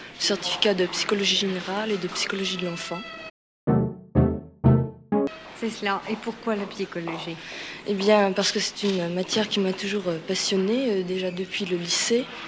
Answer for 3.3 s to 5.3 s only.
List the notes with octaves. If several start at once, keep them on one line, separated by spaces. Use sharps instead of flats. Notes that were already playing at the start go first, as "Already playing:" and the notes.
E2 C3 D#3 F#3 A3
E2 C3 D#3 F#3 A3
E2 C3 D#3 F#3 A3
G#3 C#4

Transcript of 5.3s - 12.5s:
C'est cela. Et pourquoi la psychologie? Eh bien, parce que c'est une matière qui m'a toujours euh, passionnée, euh, déjà depuis le lycée,